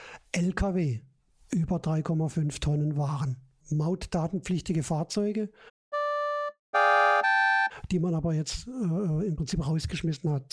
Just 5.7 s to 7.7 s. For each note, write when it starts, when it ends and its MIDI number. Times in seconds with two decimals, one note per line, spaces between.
5.93 6.48 74
6.74 7.20 68
6.74 7.20 74
6.74 7.20 77
6.74 7.20 79
7.23 7.66 79
7.23 7.66 81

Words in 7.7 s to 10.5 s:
die man aber jetzt äh, im Prinzip rausgeschmissen hat.